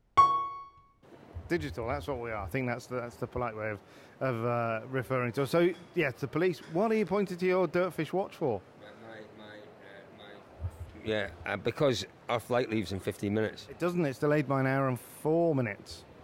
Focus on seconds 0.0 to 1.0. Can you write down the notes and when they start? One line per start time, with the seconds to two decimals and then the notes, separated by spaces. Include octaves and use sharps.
0.17 C#6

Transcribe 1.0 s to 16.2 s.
Digital. That's what we are. I think that's the, that's the polite way of of uh, referring to. us. So, yes, the police. What are you pointing to your dirtfish watch for? Yeah, uh, because our flight leaves in 15 minutes. It doesn't. It's delayed by an hour and four minutes.